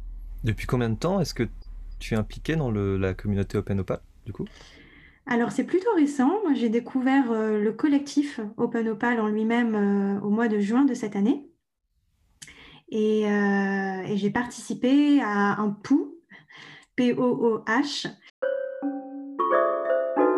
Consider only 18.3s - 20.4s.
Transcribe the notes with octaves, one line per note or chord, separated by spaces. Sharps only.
C5 C#5
C#4
F4 A4 C#6
G#4 C5 D5 E5 D#6
C5 E5
D4 D#4 F#4 A4 B4 D#5